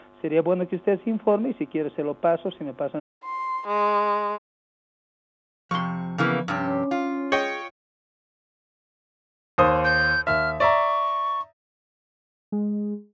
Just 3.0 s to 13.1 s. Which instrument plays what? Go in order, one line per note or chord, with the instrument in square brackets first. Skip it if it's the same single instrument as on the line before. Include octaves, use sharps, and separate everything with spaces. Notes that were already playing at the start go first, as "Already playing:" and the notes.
[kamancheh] C6
G#3
[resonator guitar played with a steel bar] F2 C3 [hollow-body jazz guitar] F3 C6 [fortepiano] C#6
[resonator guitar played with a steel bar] C#3 E3 A#3 [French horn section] B3
[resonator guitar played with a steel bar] G2 C3 G4 [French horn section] C#4
[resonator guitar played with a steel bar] F4
[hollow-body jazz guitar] G#4 [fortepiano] C#5 D#5 G5
[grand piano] D#2 C5 D#6
[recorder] G6
[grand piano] D#2 E5 [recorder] F6
[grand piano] D5 E5 A#5 [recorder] C#6
[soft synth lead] G#3